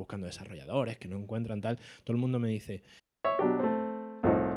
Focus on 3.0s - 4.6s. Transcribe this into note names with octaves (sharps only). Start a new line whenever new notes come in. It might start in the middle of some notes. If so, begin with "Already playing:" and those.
C#5 E5
B2 F#3 D4 G4
A3 C4
C2 A2 F3 C4 D#4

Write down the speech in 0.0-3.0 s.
buscando desarrolladores, que no encuentran tal, todo el mundo me dice,